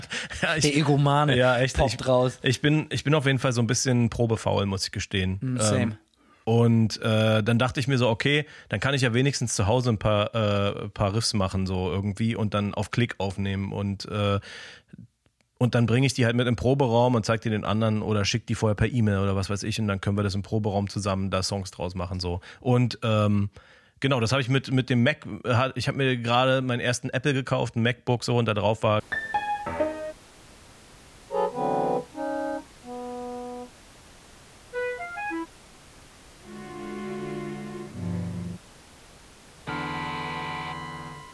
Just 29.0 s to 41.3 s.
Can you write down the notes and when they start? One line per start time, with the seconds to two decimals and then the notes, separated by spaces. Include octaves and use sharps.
29.12 A6
29.34 G#5
29.66 E2
29.80 D#4
31.32 F#3 G#4 A4 B4 C#5 A#5
31.53 D3 E3 F#3 B3 C4 B4
32.15 C#4 D#4
32.83 B3
34.74 B4
35.00 F5
35.17 G#5
35.31 E4
36.44 D3 G#3 F4 F#4
37.91 E2 G2 B2 F3
39.67 E2 D3 B3 A4 B5 C6 F6